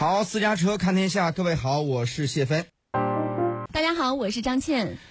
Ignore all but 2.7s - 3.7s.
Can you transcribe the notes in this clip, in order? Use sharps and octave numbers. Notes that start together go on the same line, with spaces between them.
A#2 G3 D4 G4 C5
D#4
F4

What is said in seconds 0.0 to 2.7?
好，私家车看天下，各位好，我是谢飞。